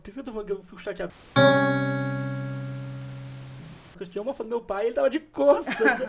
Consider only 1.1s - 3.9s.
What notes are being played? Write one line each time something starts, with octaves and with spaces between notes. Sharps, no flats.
C3 G3 C4 C#4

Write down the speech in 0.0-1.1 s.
Por isso que eu tô falando que eu fico chateado.